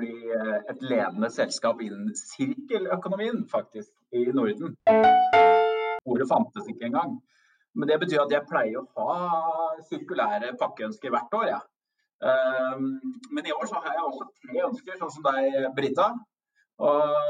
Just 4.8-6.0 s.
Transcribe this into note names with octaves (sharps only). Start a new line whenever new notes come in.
A3 E5
F#5
A4 F5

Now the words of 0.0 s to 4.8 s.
bli eh, et ledende selskap innen sirkeløkonomien faktisk, i Norden.